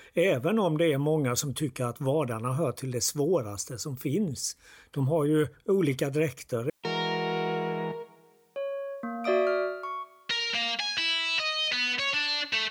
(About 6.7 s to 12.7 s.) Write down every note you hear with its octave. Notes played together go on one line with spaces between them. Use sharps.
E3 G#3 F#4 A#4 A#5
C#5
A#3
F#4 D5 E5 D#6 D7
F6
C#6
A#4
A#3
G#5
E4
D#5
B3
C#5
D4
A3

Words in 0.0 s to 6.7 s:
Även om det är många som tycker att vadarna hör till det svåraste som finns. De har ju olika dräkter.